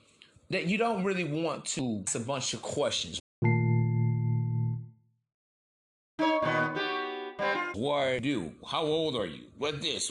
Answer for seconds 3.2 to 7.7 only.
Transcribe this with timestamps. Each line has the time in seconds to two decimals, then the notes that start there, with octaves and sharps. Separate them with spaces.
3.42 A#2 D#3 A3 A5 C7
6.19 D#4 C#5
6.42 A#2 D#3 B3
6.75 B3 F#4 G4
7.39 G3 B3 C4
7.55 F4